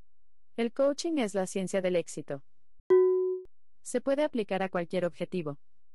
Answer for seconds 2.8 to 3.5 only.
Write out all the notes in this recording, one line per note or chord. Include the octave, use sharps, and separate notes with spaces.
F#4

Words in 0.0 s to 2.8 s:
El coaching es la ciencia del éxito.